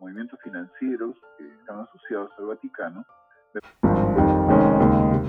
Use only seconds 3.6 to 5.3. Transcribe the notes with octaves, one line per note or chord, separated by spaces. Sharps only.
G#1 G2 F3
F2 D#3 G3
F1 F2 D#3 G#3 C#4
D#2 C#3 G#3 D#4
C3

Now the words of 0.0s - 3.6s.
movimientos financieros que están asociados al Vaticano, de